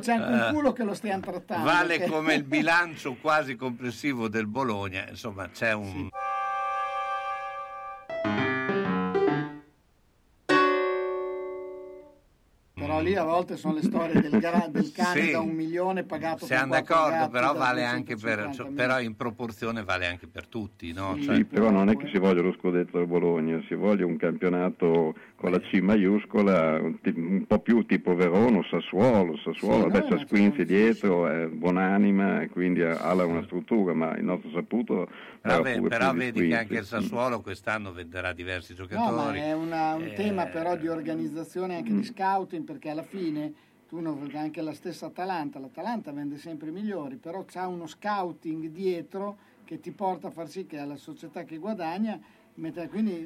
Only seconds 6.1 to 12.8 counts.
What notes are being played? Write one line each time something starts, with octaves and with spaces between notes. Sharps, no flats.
C5 C#5 G5 D6
E5
G#2
C3
G3
F#2
G4
D3
D4 F#4 C5 C#5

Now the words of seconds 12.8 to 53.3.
Però lì a volte sono le storie del, gra- del cane Sì. da un milione pagato Siamo d'accordo, però vale anche per, 250.000. cioè, però in proporzione vale anche per tutti, no? Sì, Cioè- Sì, però non è che si voglia lo scudetto del Bologna, si voglia un campionato con la C maiuscola, un, po' più tipo Verona, Sassuolo, Sassuolo, Sì, vabbè, no, Squinzi dietro, è buonanima e quindi ha, ha una struttura, ma il nostro saputo Però, pure però vedi che anche il Squinzi. Sassuolo quest'anno venderà diversi No, ma giocatori. è una- un Eh, tema però di organizzazione anche di scouting perché alla fine tu non vedi anche la stessa Atalanta, l'Atalanta vende sempre i migliori, però c'ha uno scouting dietro che ti porta a far sì che è la società che guadagna, mentre- quindi